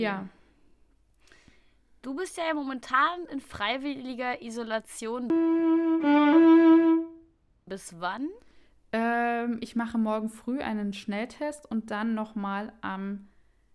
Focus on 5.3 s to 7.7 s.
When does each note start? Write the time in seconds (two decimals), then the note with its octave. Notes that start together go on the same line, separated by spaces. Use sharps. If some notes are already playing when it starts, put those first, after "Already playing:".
Already playing: E4
6.02 D4
6.32 E4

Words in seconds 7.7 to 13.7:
Bis wann? Ähm, ich mache morgen früh einen Schnelltest und dann nochmal am